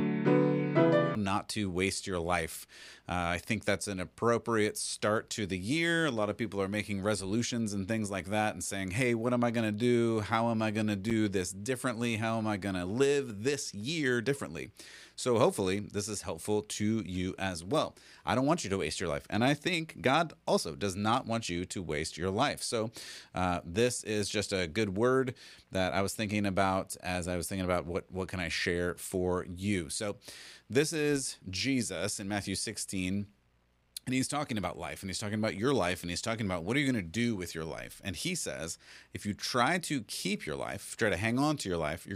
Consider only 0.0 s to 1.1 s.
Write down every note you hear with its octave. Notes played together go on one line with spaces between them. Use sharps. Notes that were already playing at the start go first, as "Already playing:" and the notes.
Already playing: D3 F#3 A3
D3 F#3 B3
C#3 E3 B3 E5
D5